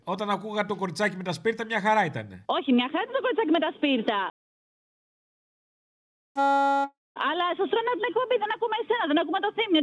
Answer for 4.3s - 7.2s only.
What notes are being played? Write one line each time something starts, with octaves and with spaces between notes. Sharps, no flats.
C#4